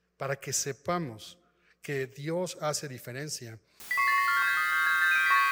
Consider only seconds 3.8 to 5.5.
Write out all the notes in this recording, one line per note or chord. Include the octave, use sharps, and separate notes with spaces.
B6
C#6 C7
A6
C#6
A#6
F6 A6
G6
C#6
G#6
D#6
G6
G6 G#6
G6 A6
D#7
F6 D7
B6
C#6 A#6
A6